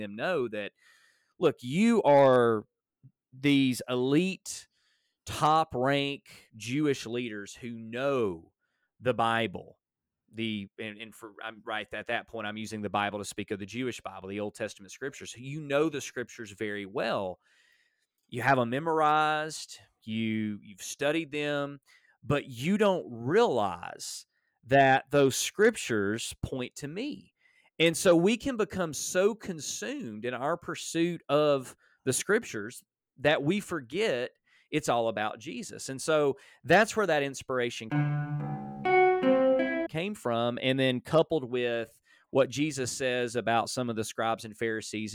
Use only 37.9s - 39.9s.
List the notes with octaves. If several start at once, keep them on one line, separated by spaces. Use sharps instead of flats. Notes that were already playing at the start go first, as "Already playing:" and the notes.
D3
C#2
F#4
C4
E4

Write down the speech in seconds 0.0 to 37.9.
them know that, look, you are these elite, top rank Jewish leaders who know the Bible. The and, and for I'm right at that point, I'm using the Bible to speak of the Jewish Bible, the Old Testament scriptures. You know the scriptures very well. You have them memorized you you've studied them but you don't realize that those scriptures point to me and so we can become so consumed in our pursuit of the scriptures that we forget it's all about Jesus. And so that's where that inspiration